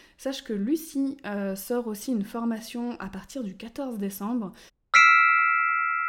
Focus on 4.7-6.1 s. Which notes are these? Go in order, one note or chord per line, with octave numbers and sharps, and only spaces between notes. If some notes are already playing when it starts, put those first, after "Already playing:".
E6 F6 B6 C7 D7 E7